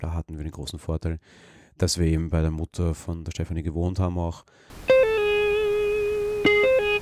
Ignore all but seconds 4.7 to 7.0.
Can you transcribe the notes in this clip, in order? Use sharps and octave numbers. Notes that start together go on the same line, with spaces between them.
C5
A4
G#4
G#4
C5
G#4